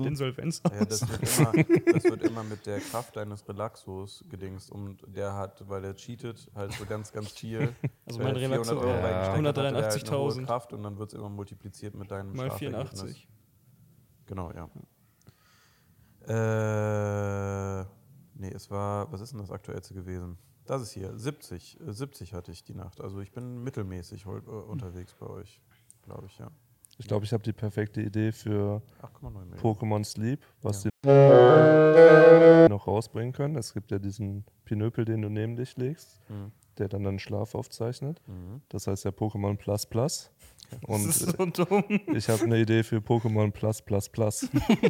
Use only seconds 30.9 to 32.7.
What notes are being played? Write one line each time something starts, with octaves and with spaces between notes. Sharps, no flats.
C#3
B2
D#3
E3
D#3
E3
E3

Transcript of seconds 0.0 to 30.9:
mit Insolvenz Ja, aus? das wird, immer, das wird immer mit der Kraft deines Relaxos gedingst. Und der hat, weil er cheatet, halt so ganz, ganz viel. Also mein 400 Relaxo, Euro ja, reingesteckt hat, hatte der halt eine hohe 183.000. Kraft und dann wird es immer multipliziert mit deinem Mal Schlafergebnis. 84. Genau, ja. Äh, nee, es war, was ist denn das aktuellste gewesen? Das ist hier, 70. Äh, 70 hatte ich die Nacht. Also ich bin mittelmäßig äh, unterwegs bei euch, glaube ich, ja. Ich glaube, ich habe die perfekte Idee für 8,9 Millionen. Pokémon Sleep, was Ja.